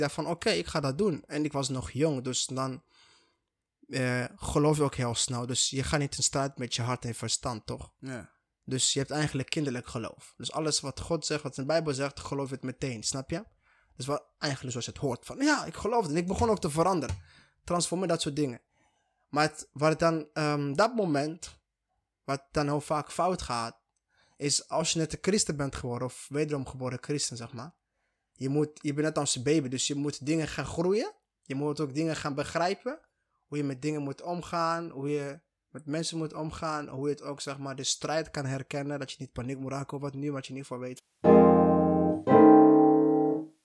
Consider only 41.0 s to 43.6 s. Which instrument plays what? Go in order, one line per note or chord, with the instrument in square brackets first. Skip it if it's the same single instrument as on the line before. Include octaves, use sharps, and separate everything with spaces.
[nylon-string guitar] F2 D#3 G#3 F4 G#4
D#3 A3 C#4 G4 B4 C5